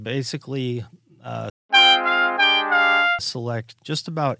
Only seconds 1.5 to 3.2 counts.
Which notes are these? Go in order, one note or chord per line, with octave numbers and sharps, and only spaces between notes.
G#3 C4 F4 G5
F5
G#3 D4 G4 G5
F5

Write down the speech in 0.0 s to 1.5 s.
basically uh,